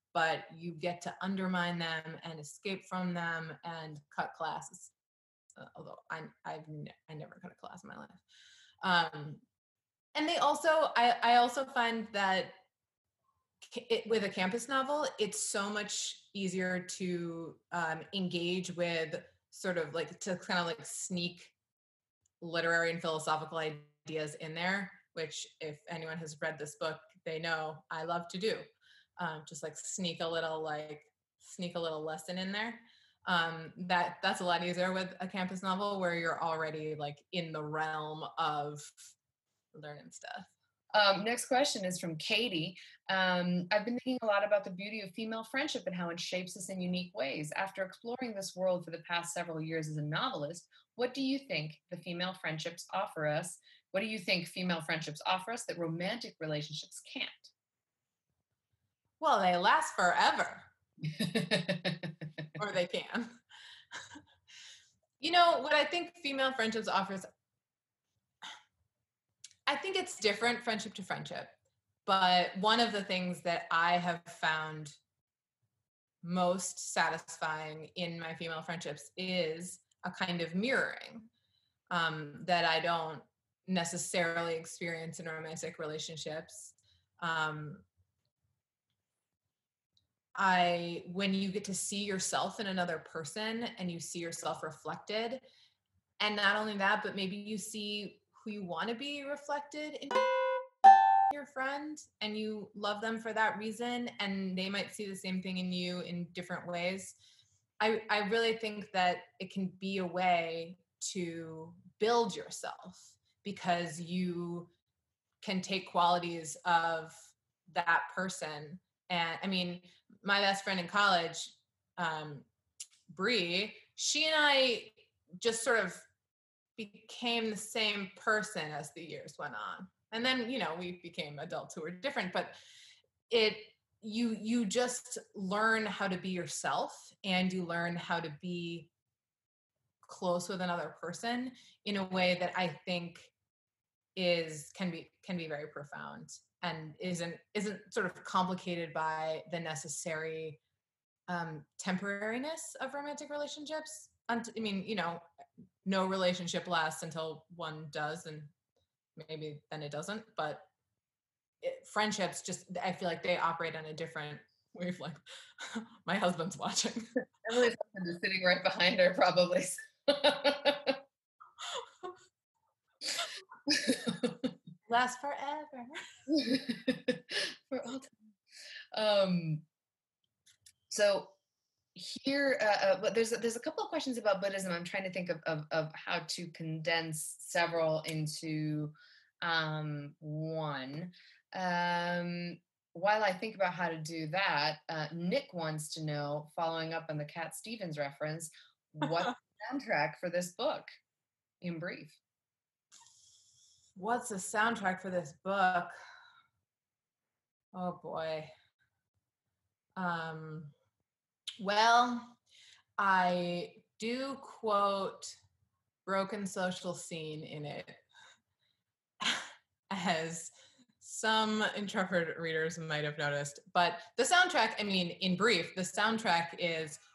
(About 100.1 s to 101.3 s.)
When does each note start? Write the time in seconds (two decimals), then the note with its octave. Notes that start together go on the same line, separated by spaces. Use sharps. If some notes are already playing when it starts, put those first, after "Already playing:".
100.11 B4 C5
100.84 G5 A5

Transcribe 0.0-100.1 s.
but you get to undermine them and escape from them and cut classes. Uh, although I, I've ne- I never cut a class in my life. Um, and they also I, I also find that it, with a campus novel it's so much easier to um, engage with sort of like to kind of like sneak literary and philosophical ideas in there which if anyone has read this book they know i love to do. Um, just like sneak a little like sneak a little lesson in there. Um, that that's a lot easier with a campus novel where you're already like in the realm of learning stuff um, next question is from Katie. Um, I've been thinking a lot about the beauty of female friendship and how it shapes us in unique ways. After exploring this world for the past several years as a novelist, what do you think the female friendships offer us? What do you think female friendships offer us that romantic relationships can't? Well, they last forever. or they can. you know, what I think female friendships offers, I think it's different friendship to friendship. But one of the things that I have found most satisfying in my female friendships is a kind of mirroring um, that I don't necessarily experience in romantic relationships. Um, I when you get to see yourself in another person and you see yourself reflected, and not only that, but maybe you see who you want to be reflected in